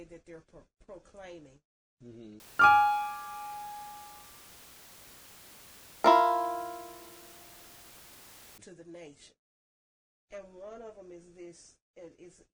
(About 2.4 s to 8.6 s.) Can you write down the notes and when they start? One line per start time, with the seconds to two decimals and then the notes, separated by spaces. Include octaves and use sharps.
2.59 G#5 D6 F6
6.04 E4 F4 A#4